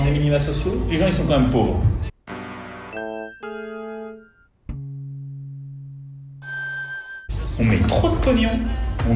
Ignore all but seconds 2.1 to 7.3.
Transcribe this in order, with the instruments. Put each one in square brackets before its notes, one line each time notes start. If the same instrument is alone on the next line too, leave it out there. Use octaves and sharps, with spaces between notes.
[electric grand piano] B1 G2 B2
[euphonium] A2 [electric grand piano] G6 E7
[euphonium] A3 [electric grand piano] G#4 F6
[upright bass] C#3
[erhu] G6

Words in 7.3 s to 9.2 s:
On met trop de pognon, on